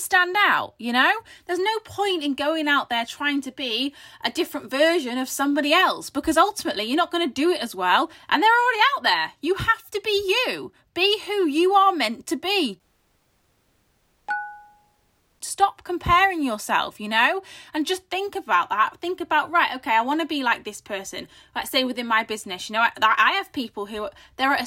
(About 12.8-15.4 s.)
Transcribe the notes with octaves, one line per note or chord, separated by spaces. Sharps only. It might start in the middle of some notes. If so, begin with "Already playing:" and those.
G#5 F#6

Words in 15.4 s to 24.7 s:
Stop comparing yourself, you know? And just think about that. Think about, right, okay, I want to be like this person. Let's say within my business, you know, I, I have people who they're at a